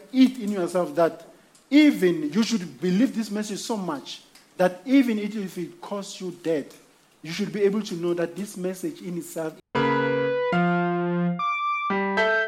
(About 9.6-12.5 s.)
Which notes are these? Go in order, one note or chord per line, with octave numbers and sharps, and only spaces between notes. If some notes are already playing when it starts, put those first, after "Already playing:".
C#3 A#3 B4
F3 F5
D6
G3
A4 E5 G6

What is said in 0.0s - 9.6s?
it in yourself that even you should believe this message so much that even if it costs you death, you should be able to know that this message in itself